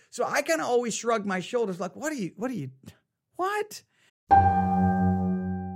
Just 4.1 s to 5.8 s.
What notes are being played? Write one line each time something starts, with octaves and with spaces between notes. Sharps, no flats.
F#2 G5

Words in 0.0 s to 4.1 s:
So I kind of always shrug my shoulders, like, what are you, what are you, what?